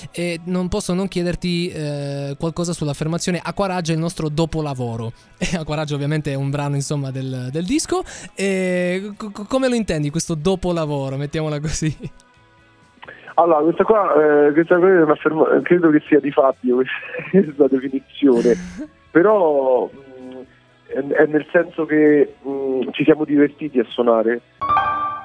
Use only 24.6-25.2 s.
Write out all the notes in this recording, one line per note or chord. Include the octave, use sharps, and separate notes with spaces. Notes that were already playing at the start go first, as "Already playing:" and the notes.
C#6
D6
G5
D6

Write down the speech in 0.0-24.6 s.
e non posso non chiederti eh, qualcosa sull'affermazione Acquaraggio è il nostro dopolavoro. Acquaraggio ovviamente è un brano, insomma, del, del disco. E co- come lo intendi questo dopolavoro? Mettiamola così. Allora, questa qua, eh, questa qua è un'afferma- credo che sia di Fabio questa definizione, però mh, è, è nel senso che mh, ci siamo divertiti a suonare